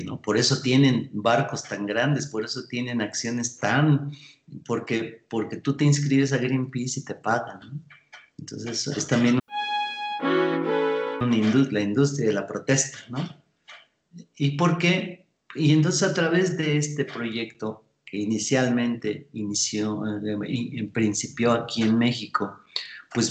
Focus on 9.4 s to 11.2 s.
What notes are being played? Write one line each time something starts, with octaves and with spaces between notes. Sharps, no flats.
G#5
E3 C#4 F#4
C#4 A4 B4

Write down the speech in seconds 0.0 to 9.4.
¿no? Por eso tienen barcos tan grandes, por eso tienen acciones tan, porque, porque tú te inscribes a Greenpeace y te pagan, ¿no? Entonces es también